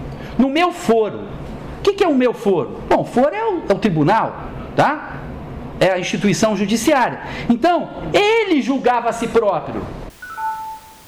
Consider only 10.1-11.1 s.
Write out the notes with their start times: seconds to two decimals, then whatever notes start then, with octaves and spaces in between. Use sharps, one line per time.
10.22 F#6
10.30 E6
10.37 A5